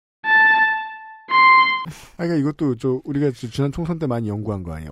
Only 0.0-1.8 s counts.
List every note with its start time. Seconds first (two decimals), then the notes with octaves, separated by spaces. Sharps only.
0.26 A5
1.31 C6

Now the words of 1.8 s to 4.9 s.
아, 그러니까 이것도 저 우리가 저 지난 총선 때 많이 연구한 거 아니에요.